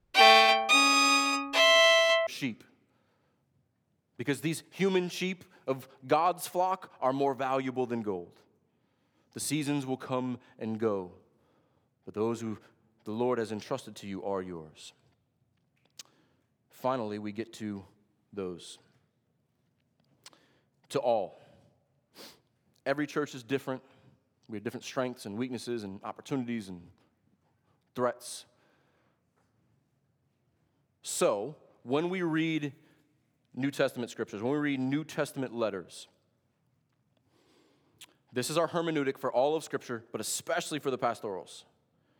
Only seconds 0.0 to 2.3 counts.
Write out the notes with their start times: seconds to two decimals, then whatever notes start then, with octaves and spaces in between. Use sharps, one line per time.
0.14 A3 G5
0.69 C#4 D#6
1.53 E5 C6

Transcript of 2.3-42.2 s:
sheep, because these human sheep of God's flock are more valuable than gold. The seasons will come and go, but those who the Lord has entrusted to you are yours. Finally, we get to those. To all. Every church is different. We have different strengths and weaknesses and opportunities and threats. So, when we read New Testament scriptures, when we read New Testament letters, this is our hermeneutic for all of Scripture, but especially for the pastorals.